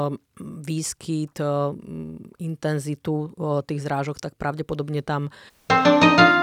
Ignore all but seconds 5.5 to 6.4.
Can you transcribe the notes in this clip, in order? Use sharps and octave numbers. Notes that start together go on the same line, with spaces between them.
C4 C5
D4 D5
D#4 D#5
F4 F5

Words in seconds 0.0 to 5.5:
výskyt, intenzitu tých zrážok, tak pravdepodobne tam